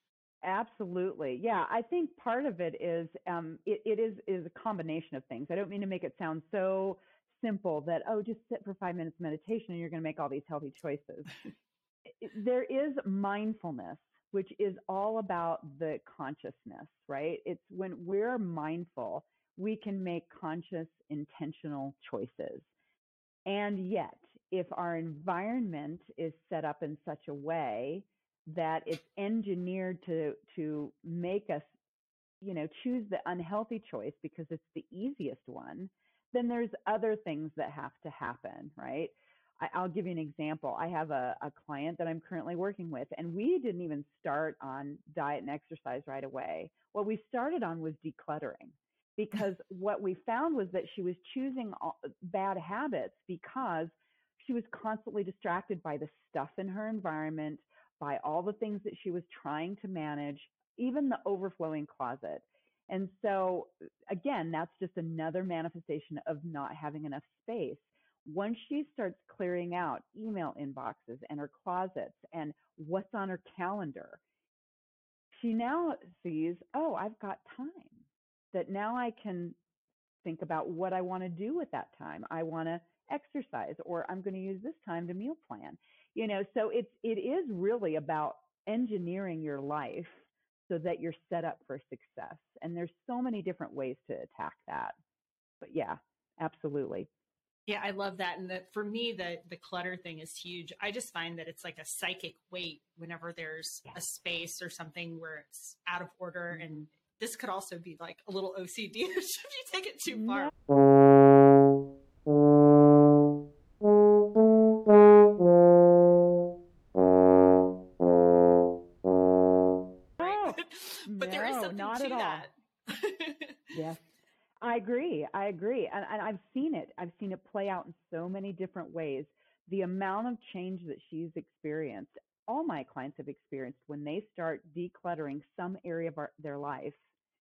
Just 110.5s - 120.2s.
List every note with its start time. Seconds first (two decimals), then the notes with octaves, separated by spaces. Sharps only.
110.70 C#3
112.27 D3
113.83 G#3
114.36 A3
114.87 G#3
115.40 F3
116.96 F#2
118.01 F2
119.05 F#2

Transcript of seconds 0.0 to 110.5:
Absolutely. Yeah, I think part of it is um, it, it is is a combination of things. I don't mean to make it sound so simple that oh, just sit for five minutes meditation and you're going to make all these healthy choices. there is mindfulness which is all about the consciousness, right? It's when we're mindful, we can make conscious, intentional choices. And yet, if our environment is set up in such a way that it's engineered to, to make us, you know, choose the unhealthy choice because it's the easiest one, then there's other things that have to happen, right? I, will give you an example. I have a, a client that I'm currently working with, and we didn't even start on diet and exercise right away. What we started on was decluttering because what we found was that she was choosing bad habits because she was constantly distracted by the stuff in her environment, by all the things that she was trying to manage, even the overflowing closet. And so, again, that's just another manifestation of not having enough space once she starts clearing out email inboxes and her closets and what's on her calendar, she now sees, oh, I've got time that now I can think about what I want to do with that time. I want to exercise or I'm going to use this time to meal plan. You know, so it's it is really about engineering your life so that you're set up for success. And there's so many different ways to attack that. But yeah, absolutely. Yeah, I love that. And the, for me, the the clutter thing is huge. I just find that it's like a psychic weight whenever there's yeah. a space or something where it's out of order. Mm-hmm. And this could also be like a little OCD if you take it too far, no,